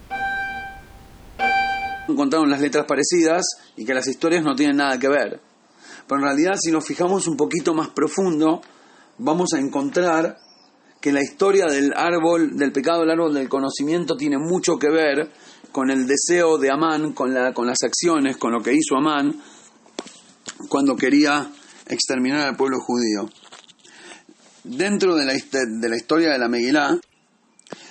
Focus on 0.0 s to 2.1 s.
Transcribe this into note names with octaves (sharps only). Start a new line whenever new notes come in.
G5
G5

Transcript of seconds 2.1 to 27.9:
encontraron las letras parecidas y que las historias no tienen nada que ver. Pero en realidad, si nos fijamos un poquito más profundo, vamos a encontrar que la historia del árbol, del pecado del árbol del conocimiento tiene mucho que ver con el deseo de Amán, con, la, con las acciones, con lo que hizo Amán cuando quería exterminar al pueblo judío. Dentro de la, de la historia de la Megilá,